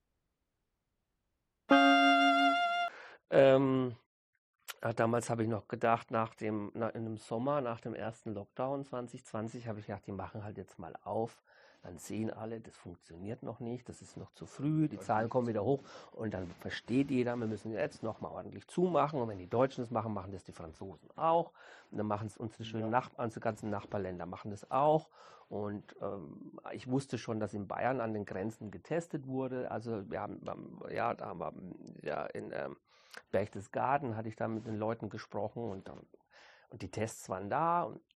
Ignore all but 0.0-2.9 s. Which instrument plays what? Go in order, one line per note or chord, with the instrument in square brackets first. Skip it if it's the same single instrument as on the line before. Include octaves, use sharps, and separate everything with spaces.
[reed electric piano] C#4 D#6 G6 [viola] F5